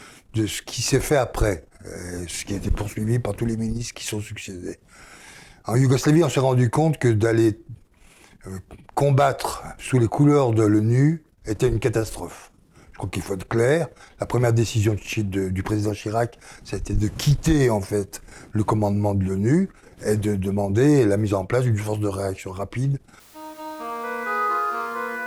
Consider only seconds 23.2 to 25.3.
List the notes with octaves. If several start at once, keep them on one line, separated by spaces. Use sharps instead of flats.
D#4
D#4
A#3
B4
G#4
F4
A#3
B4